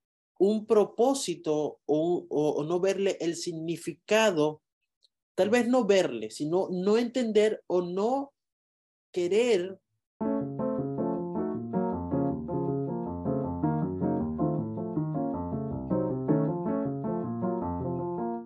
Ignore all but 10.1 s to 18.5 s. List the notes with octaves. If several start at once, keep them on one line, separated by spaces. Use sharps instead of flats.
A3 C#4
C#3
A3 C4
C#3
F3 A3 C#4 A4
F3
A3 D#4 F#4 A4
A#2
F#3 A#3
F2
C#3 F3 A#3 C#4
D#2
C#3 F3
C#3
F3 A#3
F2
C#3 A3 C4
F2
D#3 A#3
F#2
C#3 F#3 A#3 D#4
D#2
D#3 A3 C4 F4
A2
F3 A3
D#3
A#3 C#4 F4
F2
C#3 A3
C2
C3 F#3 C4 D#4
C3
D#3 A3 C#4 A4
F3
A3 C#4
C#3
F3 A3
A#2
F#3 A#3 F4
F2
C3 F3
F3
A#3 F4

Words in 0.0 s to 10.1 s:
un propósito o, no verle el significado, tal vez no verle, sino no entender o no querer